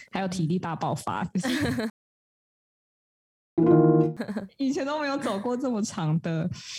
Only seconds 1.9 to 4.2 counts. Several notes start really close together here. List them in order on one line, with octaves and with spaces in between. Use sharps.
E3 A#3 F4 D#3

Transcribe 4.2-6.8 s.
以前都没有走过这么长的，